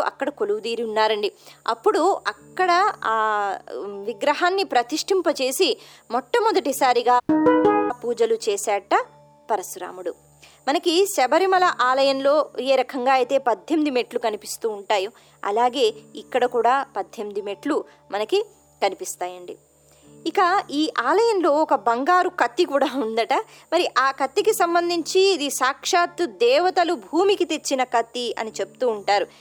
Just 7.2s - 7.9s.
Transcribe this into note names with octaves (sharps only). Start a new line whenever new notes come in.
D#4
B4
G#4